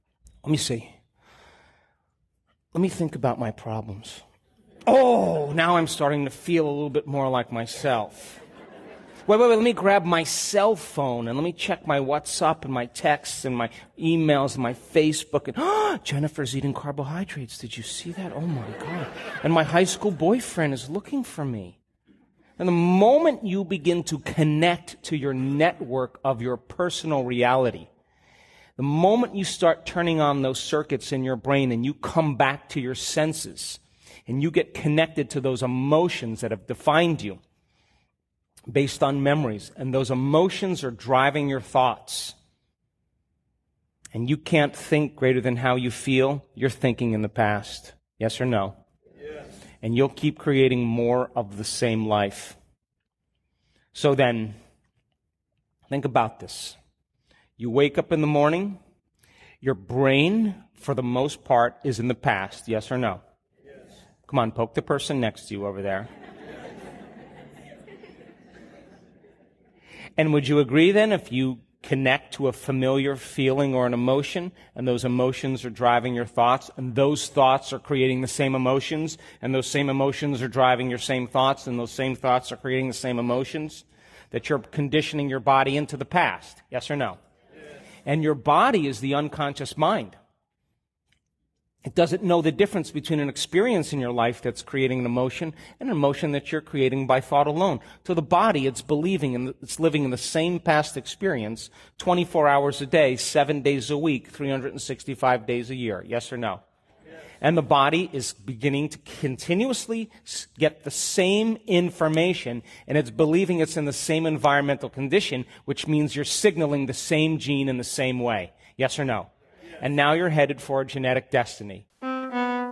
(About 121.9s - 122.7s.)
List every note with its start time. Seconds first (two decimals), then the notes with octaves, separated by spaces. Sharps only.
122.03 C4
122.32 B3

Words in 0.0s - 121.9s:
let me see, let me think about my problems. Oh, now I'm starting to feel a little bit more like myself. Wait, wait, wait, let me grab my cell phone and let me check my WhatsApp and my texts and my emails and my Facebook. And oh, Jennifer's eating carbohydrates. Did you see that? Oh my God. And my high school boyfriend is looking for me. And the moment you begin to connect to your network of your personal reality, the moment you start turning on those circuits in your brain and you come back to your senses and you get connected to those emotions that have defined you, based on memories, and those emotions are driving your thoughts. And you can't think greater than how you feel, you're thinking in the past. Yes or no? Yes. And you'll keep creating more of the same life. So then, think about this. You wake up in the morning, your brain, for the most part, is in the past. Yes or no? Come on, poke the person next to you over there. And would you agree then if you connect to a familiar feeling or an emotion and those emotions are driving your thoughts and those thoughts are creating the same emotions and those same emotions are driving your same thoughts and those same thoughts are creating the same emotions? That you're conditioning your body into the past. Yes or no? Yes. And your body is the unconscious mind. It doesn't know the difference between an experience in your life that's creating an emotion and an emotion that you're creating by thought alone. To the body, it's believing and it's living in the same past experience 24 hours a day, 7 days a week, 365 days a year. Yes or no? Yes. And the body is beginning to continuously get the same information and it's believing it's in the same environmental condition, which means you're signaling the same gene in the same way. Yes or no? And now you're headed for a genetic destiny.